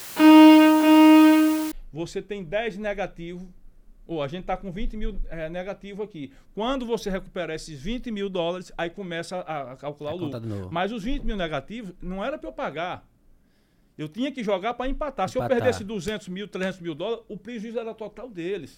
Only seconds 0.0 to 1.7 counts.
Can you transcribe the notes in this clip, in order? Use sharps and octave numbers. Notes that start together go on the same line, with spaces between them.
D#4
D#4